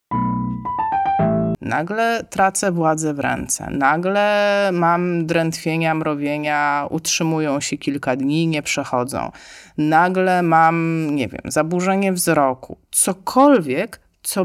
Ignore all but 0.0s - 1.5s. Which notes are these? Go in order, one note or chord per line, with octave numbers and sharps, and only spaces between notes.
B1 B2 A3 B5
B5
A5
G5
G5
A1 A2 G3 E5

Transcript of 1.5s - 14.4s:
nagle tracę władzę w ręce, nagle mam drętwienia, mrowienia, utrzymują się kilka dni, nie przechodzą. Nagle mam, nie wiem, zaburzenie wzroku. Cokolwiek, co